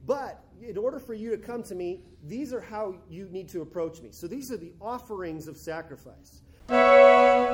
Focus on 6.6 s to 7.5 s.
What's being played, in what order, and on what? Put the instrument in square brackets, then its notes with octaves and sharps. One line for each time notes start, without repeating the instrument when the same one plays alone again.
[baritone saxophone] B3 [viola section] C#5 E5